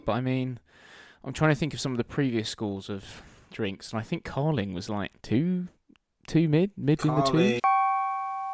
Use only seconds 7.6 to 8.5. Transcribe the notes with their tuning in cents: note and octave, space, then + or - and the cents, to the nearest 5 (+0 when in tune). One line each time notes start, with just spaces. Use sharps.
G5 -20 C#6 +0